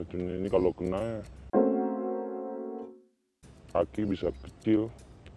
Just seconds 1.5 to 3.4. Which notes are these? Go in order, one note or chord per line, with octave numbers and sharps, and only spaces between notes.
A3 A#3 C4 C#4 F#4 C5